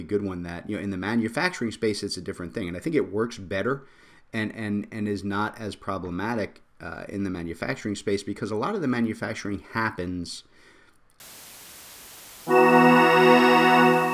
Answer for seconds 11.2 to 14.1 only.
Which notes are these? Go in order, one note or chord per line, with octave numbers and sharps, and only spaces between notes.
E3 B3 F#4 A#5 E7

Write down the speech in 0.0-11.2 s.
good one that you know in the manufacturing space it's a different thing, and I think it works better and and and is not as problematic uh, in the manufacturing space because a lot of the manufacturing happens